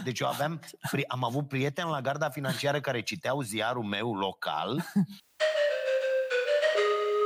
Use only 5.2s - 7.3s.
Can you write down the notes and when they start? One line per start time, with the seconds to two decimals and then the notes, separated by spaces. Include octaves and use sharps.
5.40 D#5
5.56 D5
5.70 C5
5.85 C5
6.01 C5
6.31 B4
6.47 D5
6.61 D#5
6.76 G#4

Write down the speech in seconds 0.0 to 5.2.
Deci eu aveam, pri- am avut prieteni la garda financiară care citeau ziarul meu local